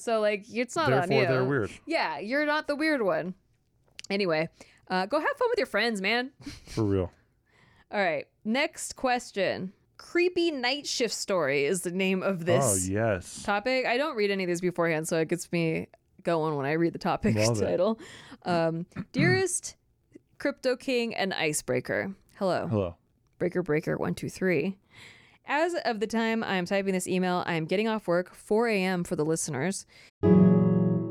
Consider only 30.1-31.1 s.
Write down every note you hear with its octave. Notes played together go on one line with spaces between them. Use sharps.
A#2 E3 F#3 E4 G#4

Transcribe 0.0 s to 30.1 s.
So like, it's not on Therefore, you. they're weird. Yeah, you're not the weird one. Anyway, uh, go have fun with your friends, man. For real. All right, next question. Creepy night shift story is the name of this Oh yes. topic. I don't read any of these beforehand, so it gets me going when I read the topic Love it. title. Um, Dearest Crypto King and Icebreaker. Hello. Hello. Breaker Breaker 123. As of the time I am typing this email, I am getting off work 4 a.m. for the listeners.